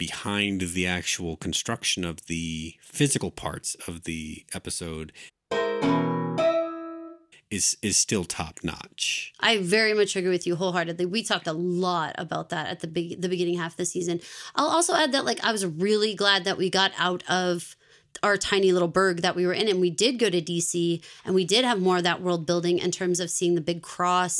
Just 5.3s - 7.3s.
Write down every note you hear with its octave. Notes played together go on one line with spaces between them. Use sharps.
G#3 E4 A#4 C5
B2 E3 C#4 A#4
E4 D#5 E5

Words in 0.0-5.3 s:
behind the actual construction of the physical parts of the episode